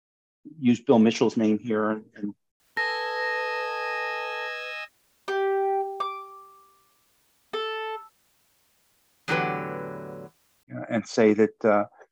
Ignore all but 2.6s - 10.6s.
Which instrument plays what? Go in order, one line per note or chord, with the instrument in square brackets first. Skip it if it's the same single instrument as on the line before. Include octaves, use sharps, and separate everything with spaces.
[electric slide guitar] A4 [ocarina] B4 [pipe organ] D#5 G#5 E6 [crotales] A#6
[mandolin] G4
D6
A4
[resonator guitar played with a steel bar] E2 A2 D3 F#3 G4 B4